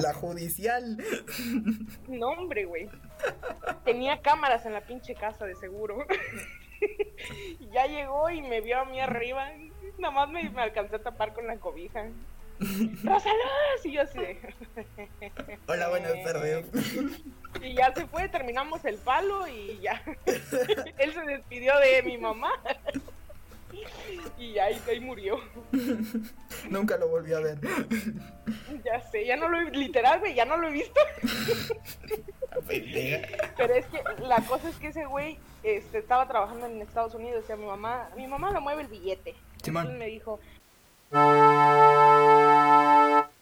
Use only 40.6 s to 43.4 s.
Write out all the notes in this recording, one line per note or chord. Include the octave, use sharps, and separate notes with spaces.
D3 A4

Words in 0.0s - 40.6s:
La judicial. No, hombre, güey. Tenía cámaras en la pinche casa, de seguro. Ya llegó y me vio a mí arriba. Nada más me, me alcancé a tapar con la cobija. ¡Rosaluz! Y yo así de... Hola, buenas tardes. Y ya se fue, terminamos el palo y ya. Él se despidió de mi mamá. Y ya ahí, ahí murió. Nunca lo volví a ver. Ya sé, ya no lo he, literal, güey, ya no lo he visto. Pero es que la cosa es que ese güey este, estaba trabajando en Estados Unidos. O sea, mi mamá, mi mamá le mueve el billete. Simón. Entonces me dijo,